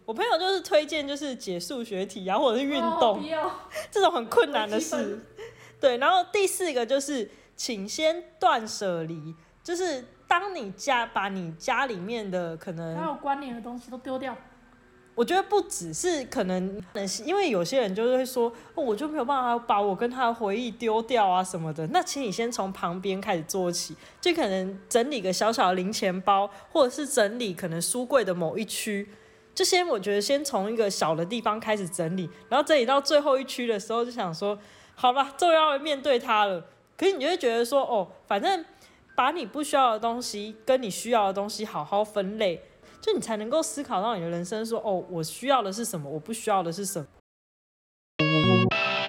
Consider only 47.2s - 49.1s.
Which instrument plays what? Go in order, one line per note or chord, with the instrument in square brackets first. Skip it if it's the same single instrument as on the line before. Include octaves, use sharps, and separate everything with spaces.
[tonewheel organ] D#3 [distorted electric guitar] C#5
[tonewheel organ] A#2 F#3
[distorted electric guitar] G3 E5 [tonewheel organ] E6